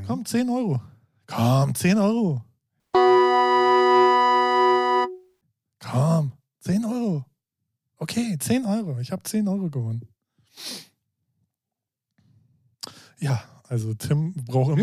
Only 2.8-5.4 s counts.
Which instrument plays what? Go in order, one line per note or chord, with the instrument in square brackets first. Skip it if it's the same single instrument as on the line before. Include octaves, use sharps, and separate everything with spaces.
[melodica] B3 B5 [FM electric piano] F#4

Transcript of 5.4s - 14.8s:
Komm, 10 Euro. Okay, 10 Euro. Ich habe 10 Euro gewonnen. Ja, also Tim braucht immer.